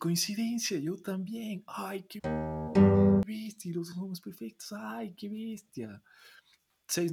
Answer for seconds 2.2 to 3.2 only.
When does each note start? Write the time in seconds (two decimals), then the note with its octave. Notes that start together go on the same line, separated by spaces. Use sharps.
2.24 D#2
2.75 E2 G2 G3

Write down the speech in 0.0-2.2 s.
coincidencia, yo también, ay, qué